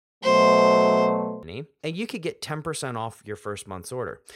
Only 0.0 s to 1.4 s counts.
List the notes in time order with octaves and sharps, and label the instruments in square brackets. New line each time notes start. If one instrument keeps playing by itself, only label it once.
[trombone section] B2 F#3 A3 [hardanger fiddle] C5